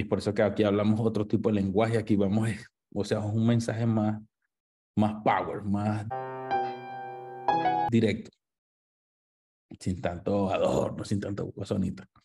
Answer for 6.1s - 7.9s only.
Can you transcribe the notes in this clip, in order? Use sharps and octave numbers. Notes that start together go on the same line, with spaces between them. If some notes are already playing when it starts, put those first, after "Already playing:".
Already playing: C3 G5
B2 G5
C3 E3 G#5
F#5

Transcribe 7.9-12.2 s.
directo, sin tanto adorno, sin tanto sonito.